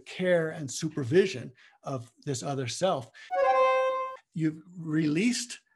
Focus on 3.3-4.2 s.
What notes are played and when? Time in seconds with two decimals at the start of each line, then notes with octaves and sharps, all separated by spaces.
3.31 F#5
3.37 C#5
3.42 C5
3.47 G5
3.53 C5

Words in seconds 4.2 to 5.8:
You've released